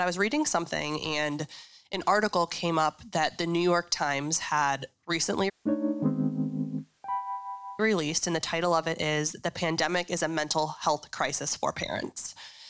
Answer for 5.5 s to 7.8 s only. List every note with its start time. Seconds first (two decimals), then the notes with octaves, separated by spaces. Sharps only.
5.66 A3 D4 D#4 C#5
6.02 D#3 G#3 B3 C4
7.04 G5 B5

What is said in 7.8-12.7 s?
released, and the title of it is The Pandemic is a Mental Health Crisis for Parents.